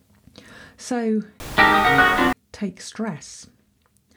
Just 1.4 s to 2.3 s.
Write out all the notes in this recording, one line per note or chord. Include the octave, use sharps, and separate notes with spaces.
G#3 D#4 G4 A4 A#4
G4 D#6
C#3 A#4 F#5
G#3 F#4 C#5 D#6 F#6
F#3 B3 C4 D4 F4